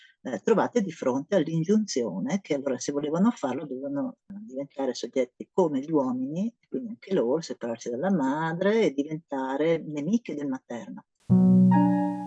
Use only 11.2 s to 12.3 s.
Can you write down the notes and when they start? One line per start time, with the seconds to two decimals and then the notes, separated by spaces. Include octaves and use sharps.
11.29 B2 F#3
11.71 D4 G#5 A#5